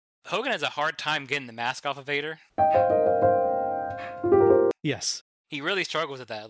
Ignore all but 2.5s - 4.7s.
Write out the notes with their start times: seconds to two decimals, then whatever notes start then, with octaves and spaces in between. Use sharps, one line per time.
2.58 D#5 G5
2.74 C5 F5
2.90 A#4 D#5
3.06 C5 F5
3.22 C5 F5
4.24 F4
4.32 G4
4.40 A#4
4.50 G4 C5